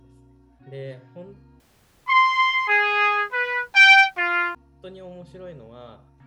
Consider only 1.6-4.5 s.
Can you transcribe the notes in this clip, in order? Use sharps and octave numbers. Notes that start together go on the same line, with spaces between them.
C6
G#4
B4
G5
F4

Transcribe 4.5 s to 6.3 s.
当に面白いのは